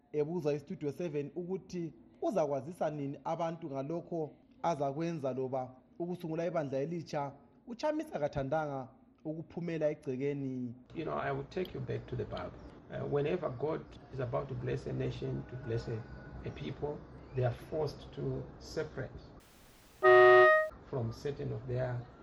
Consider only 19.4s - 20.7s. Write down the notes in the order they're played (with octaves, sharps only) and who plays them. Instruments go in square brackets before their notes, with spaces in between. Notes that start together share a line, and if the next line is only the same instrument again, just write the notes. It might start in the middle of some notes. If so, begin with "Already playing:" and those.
[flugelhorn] F#4 [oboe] D#5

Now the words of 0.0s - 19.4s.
Ebuza istudio 7 ukuthi uzakwazisa nini abantu ngalokho azakwenza loba ukusungula ibandla elitsha uchamisa kathandanga ukuphumela egcekeni You know, I would take you back to the Bible. Uh, whenever God is about to bless a nation, to bless a, a people, they are forced to separate